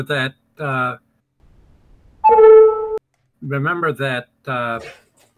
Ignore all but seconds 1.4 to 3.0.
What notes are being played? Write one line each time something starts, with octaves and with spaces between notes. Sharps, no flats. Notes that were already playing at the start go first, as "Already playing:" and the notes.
A5
A#4
A4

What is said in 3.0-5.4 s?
remember that uh,